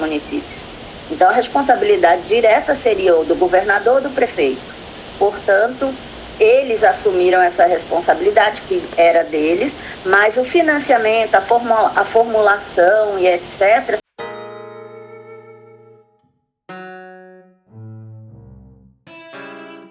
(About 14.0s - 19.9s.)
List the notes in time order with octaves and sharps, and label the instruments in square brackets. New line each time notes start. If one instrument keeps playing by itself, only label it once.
[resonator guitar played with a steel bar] A#2 G#3 [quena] A4 [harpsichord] A#4 D#5 [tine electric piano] G#5 A6 B6
[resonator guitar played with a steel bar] F#3
[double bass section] A2
C2
[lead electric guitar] E4
[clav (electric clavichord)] C#3 G3 G#3